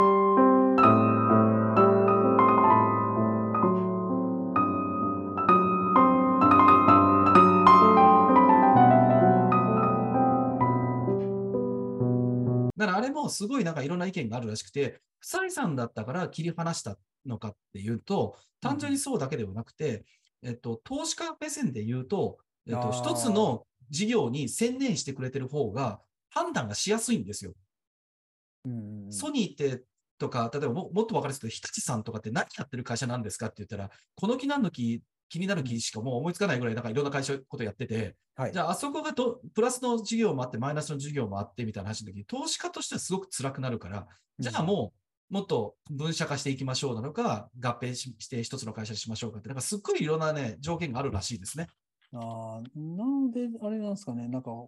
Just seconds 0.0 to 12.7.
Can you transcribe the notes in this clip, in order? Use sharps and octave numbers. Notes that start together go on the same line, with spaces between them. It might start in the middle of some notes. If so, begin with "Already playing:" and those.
Already playing: G3 C6
C4
E6
A2 D#6
A2
G3 E6
D#6
C4
C6
D#6
C6
A5
A2 B5
A2
D#6
F#3 C6
C4
G2 D#6
G2
E6
F#3 D#6
C4 C6
G2 E6
D#6
C6
D#6
G2 E6
E6
F#3 D#6
C6
A3
G5
C4
B5
A5
G5
B2 F#5
E5
E5
F#3 F#5
D#6
A3
E6
D#6
C4 G5
B2 B5
G3
B3
B2
B2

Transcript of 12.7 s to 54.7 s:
だからあれもすごいなんかいろんな意見があるらしくて、不採算だったから切り離したのかっていうと、単純にそうだけではなくて、えっと、投資家目線で言うと、えっと、一つの事業に専念してくれてる方が判断がしやすいんですよ。うんソニーってとか、例えばももっと分かりやすく日立さんとかって何やってる会社なんですかって言ったら、この気何の気、気になる気しかもう思いつかないぐらい、なんかいろんな会社ことやってて、はいじ。ゃああそこがどプラスの事業もあって、マイナスの事業もあってみたいな話の時に、投資家としてはすごく辛くなるから、じゃあもう、もっと分社化していきましょうなのか、合併しして一つの会社にしましょうかって、なんかすっごいいろんなね、条件があるらしいですね。あーなので、あれなんですかね、なんか、